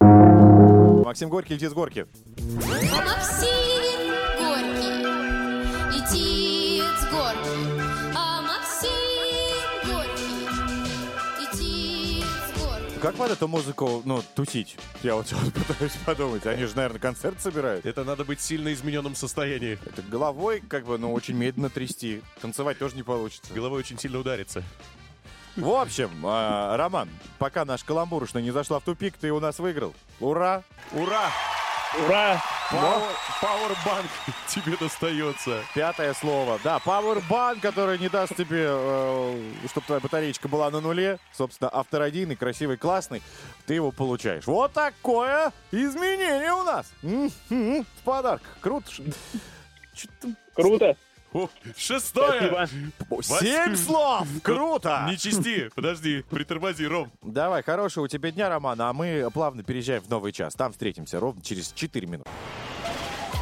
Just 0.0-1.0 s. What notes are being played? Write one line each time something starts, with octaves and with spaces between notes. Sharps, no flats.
G#2
F3
G#2
G#3
F3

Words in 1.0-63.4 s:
Максим Горький летит с горки. Максим Горький летит с горки. Как под эту музыку, ну, тусить? Я вот сейчас пытаюсь подумать. Они же, наверное, концерт собирают. Это надо быть в сильно измененном состоянии. Это головой, как бы, ну, очень медленно трясти. Танцевать тоже не получится. Головой очень сильно ударится. В общем, а, Роман, пока наш каламбурушная не зашла в тупик, ты у нас выиграл. Ура! Ура! Ура! Пауэрбанк тебе достается. Пятое слово. Да, Powerbank, который не даст тебе, чтобы твоя батареечка была на нуле. Собственно, автородийный, красивый, классный. Ты его получаешь. Вот такое изменение у нас. М-м-м, В подарок. Круто. Круто! О, Шестое! Спасибо. Семь слов! Круто! Не чисти, подожди, притормози, Ром. Давай, хорошего у тебя дня, Роман, а мы плавно переезжаем в новый час. Там встретимся ровно через 4 минуты.